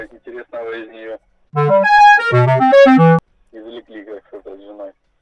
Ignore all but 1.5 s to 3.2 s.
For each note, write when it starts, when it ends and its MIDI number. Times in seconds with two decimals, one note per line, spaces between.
1.56 1.66 50
1.70 1.79 55
1.84 1.97 80
1.98 2.15 80
2.19 2.30 70
2.33 2.41 47
2.47 2.55 48
2.60 2.70 60
2.73 2.85 73
2.87 2.98 60
2.98 3.15 52